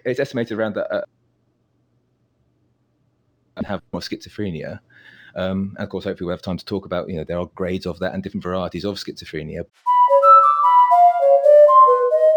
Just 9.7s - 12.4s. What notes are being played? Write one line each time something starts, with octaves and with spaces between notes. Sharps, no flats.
B5
C#5
E6
D6
B5
F5
C#5
D5
C6
B4
D#5